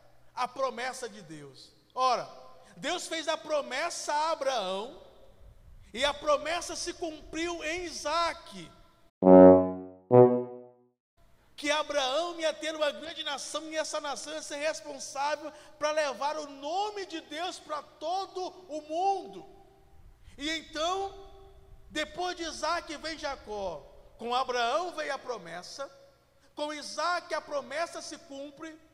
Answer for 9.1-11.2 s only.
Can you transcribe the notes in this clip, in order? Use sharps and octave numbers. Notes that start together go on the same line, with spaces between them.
F#2
B2